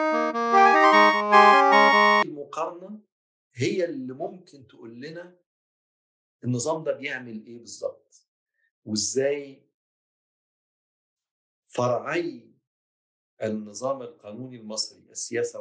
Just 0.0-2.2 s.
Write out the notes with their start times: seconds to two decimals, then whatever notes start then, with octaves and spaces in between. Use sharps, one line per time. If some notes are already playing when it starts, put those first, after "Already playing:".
Already playing: D#4
0.13 A#3
0.33 A#3
0.53 G4 G5
0.65 G#5
0.73 D#4 A#5
0.83 C6
0.92 G#3 A#5 C#6
1.13 G#3
1.32 G4 G#5 C6
1.52 C#4
1.71 G#3 A#5 C#6
1.92 G#3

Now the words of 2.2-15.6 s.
المقارنة هي اللي ممكن تقول لنا النظام ده بيعمل إيه بالظبط وإزاي فرعي النظام القانوني المصري السياسة